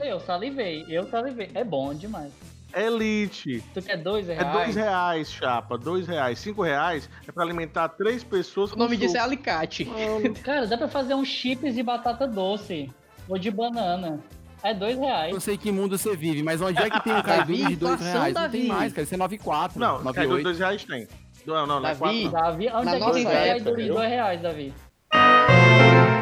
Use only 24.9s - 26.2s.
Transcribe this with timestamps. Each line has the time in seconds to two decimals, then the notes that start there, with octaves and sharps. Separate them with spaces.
25.13 G1 B3 D#5 F7
25.48 B2 F3 A3 C5 C#5
25.79 C4 A4 A#4